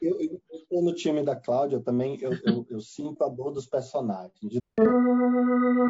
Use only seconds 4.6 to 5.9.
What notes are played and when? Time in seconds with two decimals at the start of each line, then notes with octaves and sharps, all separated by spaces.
4.78 A3
4.85 B3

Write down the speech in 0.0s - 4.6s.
Eu, estou no time da Cláudia também, eu, eu, eu, sinto a dor dos personagens, de